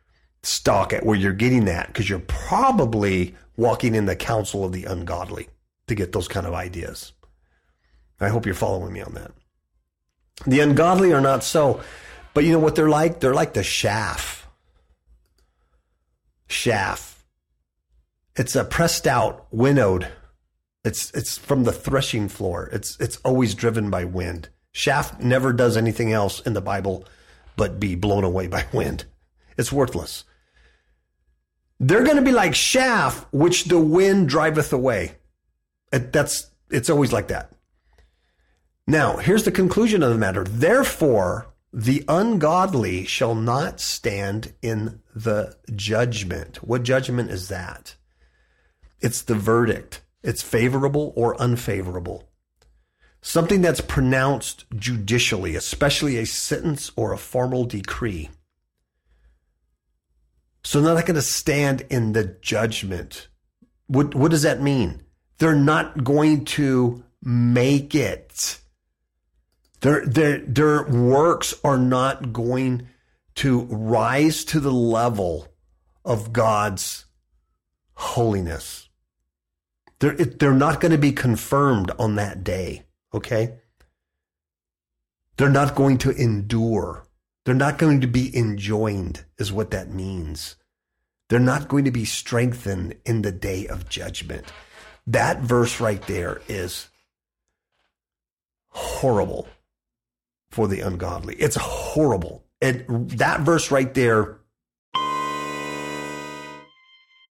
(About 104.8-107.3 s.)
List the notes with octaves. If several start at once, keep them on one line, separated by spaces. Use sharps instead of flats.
D2 D#4 B4 B5 C6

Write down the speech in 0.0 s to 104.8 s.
stock at where you're getting that because you're probably walking in the counsel of the ungodly to get those kind of ideas. I hope you're following me on that. The ungodly are not so, but you know what they're like? They're like the chaff. Chaff. It's a pressed out, winnowed. It's it's from the threshing floor. It's it's always driven by wind. Chaff never does anything else in the Bible but be blown away by wind. It's worthless. They're going to be like chaff which the wind driveth away. That's it's always like that. Now, here's the conclusion of the matter. Therefore, the ungodly shall not stand in the judgment. What judgment is that? It's the verdict. It's favorable or unfavorable. Something that's pronounced judicially, especially a sentence or a formal decree. So they're not going to stand in the judgment. What, what does that mean? They're not going to make it. Their, their, their works are not going to rise to the level of God's holiness. They're, they're not going to be confirmed on that day. Okay. They're not going to endure. They're not going to be enjoined is what that means. They're not going to be strengthened in the day of judgment. That verse right there is horrible for the ungodly. It's horrible. And that verse right there